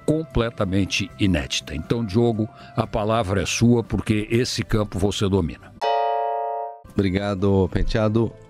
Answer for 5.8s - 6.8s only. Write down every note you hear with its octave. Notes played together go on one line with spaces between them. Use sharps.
A4 C#5 D5 F5 G#5 A#5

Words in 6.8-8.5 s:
Obrigado, Penteado.